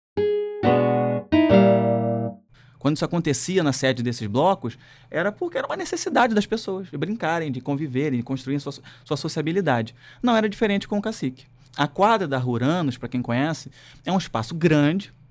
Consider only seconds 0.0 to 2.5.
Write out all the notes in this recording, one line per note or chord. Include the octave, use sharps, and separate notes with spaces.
G#4
B2 G#3 B3 D4 F#4
D#4 E4
A#2 G3 E4 F5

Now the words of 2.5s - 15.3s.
Quando isso acontecia na sede desses blocos, era porque era uma necessidade das pessoas de brincarem, de conviverem, de construírem sua, sua sociabilidade. Não era diferente com o cacique. A quadra da Ruranos, para quem conhece, é um espaço grande,